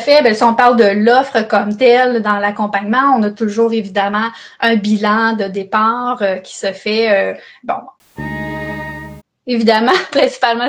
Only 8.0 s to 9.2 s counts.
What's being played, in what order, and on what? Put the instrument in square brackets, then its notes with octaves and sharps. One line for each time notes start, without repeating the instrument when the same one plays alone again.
[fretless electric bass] D2 [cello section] G#3 D#4 G#4 [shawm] A#5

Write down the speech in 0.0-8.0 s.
fait. Ben, si on parle de l'offre comme telle dans l'accompagnement, on a toujours évidemment un bilan de départ euh, qui se fait euh, bon